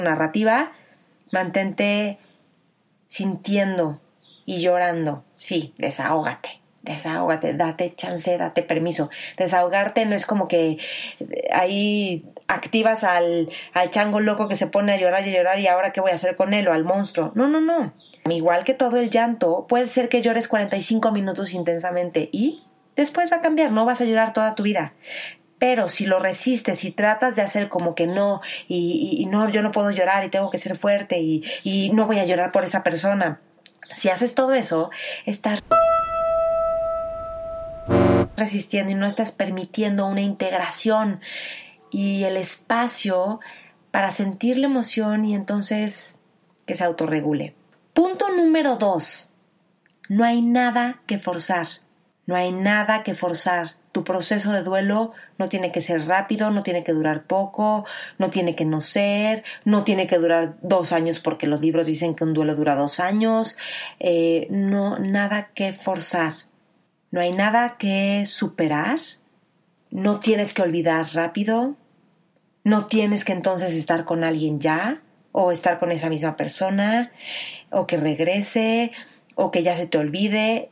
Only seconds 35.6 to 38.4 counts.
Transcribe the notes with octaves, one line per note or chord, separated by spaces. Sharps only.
E5
F#2 A#2